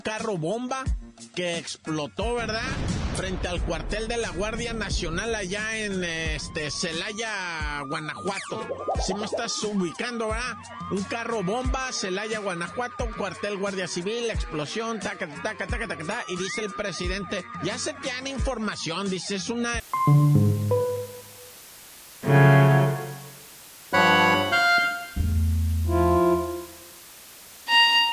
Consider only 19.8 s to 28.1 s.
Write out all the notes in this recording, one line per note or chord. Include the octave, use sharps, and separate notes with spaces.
C6
D3
G#2
B4
C#3 F3 F#3 A3
G2 F3 C#5 F#5 B5 F#6
F5 F6 G6
E2 A3
F3 E4 F4
A#5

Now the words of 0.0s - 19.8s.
carro bomba que explotó, ¿verdad? Frente al cuartel de la Guardia Nacional allá en este Celaya, Guanajuato. Si me estás ubicando, ¿verdad? Un carro bomba, Celaya, Guanajuato, cuartel Guardia Civil, explosión, taca, taca, taca, taca, taca, y dice el presidente, ya se tiene información, dice, es una